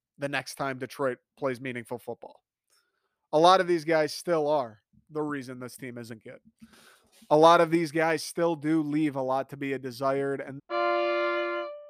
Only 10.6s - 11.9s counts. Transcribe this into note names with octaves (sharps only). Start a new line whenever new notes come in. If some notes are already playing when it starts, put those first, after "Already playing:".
F4 D5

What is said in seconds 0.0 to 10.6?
the next time Detroit plays meaningful football. A lot of these guys still are the reason this team isn't good. A lot of these guys still do leave a lot to be a desired and